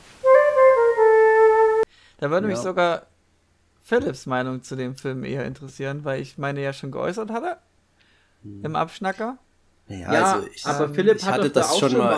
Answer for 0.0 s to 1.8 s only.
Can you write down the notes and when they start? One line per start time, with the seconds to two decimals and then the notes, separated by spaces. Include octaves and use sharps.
0.24 C5
0.35 D5
0.55 C5
0.76 A#4
0.96 A4